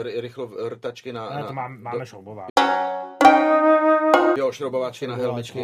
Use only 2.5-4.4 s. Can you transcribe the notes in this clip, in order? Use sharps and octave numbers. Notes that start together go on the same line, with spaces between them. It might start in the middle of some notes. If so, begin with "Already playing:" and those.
F#3 C#4
C#4 D#4 G5
F4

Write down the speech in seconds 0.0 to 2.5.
rychlo rtačky na... Ne, to máme, máme šroubovák.